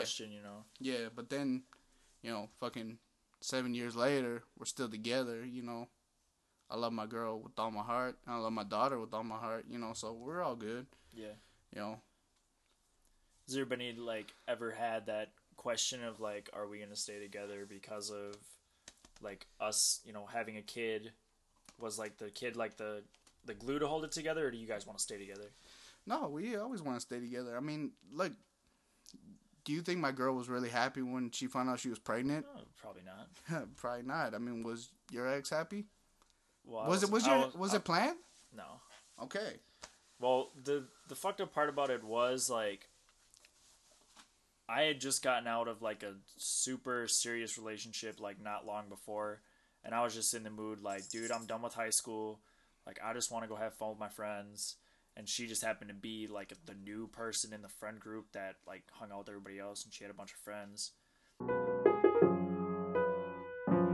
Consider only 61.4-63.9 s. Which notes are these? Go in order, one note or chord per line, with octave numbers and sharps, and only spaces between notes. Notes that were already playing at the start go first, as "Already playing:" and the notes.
Already playing: C#2 B2 F#3
B4
B4
G#4
G#4
A#4
F#2 F3 G#4
B4
F#2 F3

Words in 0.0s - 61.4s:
question, you know. Yeah, but then, you know, fucking seven years later, we're still together, you know. I love my girl with all my heart. I love my daughter with all my heart, you know, so we're all good, Yeah. you know. Has there been any like ever had that question of like, are we gonna stay together because of like us, you know, having a kid? Was like the kid like the the glue to hold it together, or do you guys want to stay together? No, we always want to stay together. I mean, like, do you think my girl was really happy when she found out she was pregnant? Oh, probably not. Probably not. I mean, was your ex happy? Well, I Was it was your was it planned? no? Okay. Well, the the fucked up part about it was like I had just gotten out of like a super serious relationship like not long before and I was just in the mood like, dude, I'm done with high school. Like I just want to go have fun with my friends. And she just happened to be like the new person in the friend group that like hung out with everybody else and she had a bunch of friends.